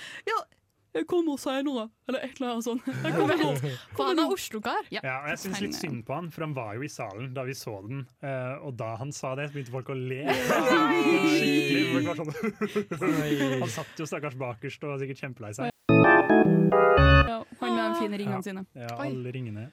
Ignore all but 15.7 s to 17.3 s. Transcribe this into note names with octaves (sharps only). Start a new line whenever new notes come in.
A#2 E3 C#4 E4 A4 D#6
E4 F4 G#4 D5 G5 A5
A3 D#4 E4 F#4 G#5
E3 G3
G4 G#4 B4 D#5 F5
D2 C#3 C#5 A5 D#6 F#6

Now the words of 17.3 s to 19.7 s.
Ja, han med de fine ringene Ja. sine. Ja, alle ringene.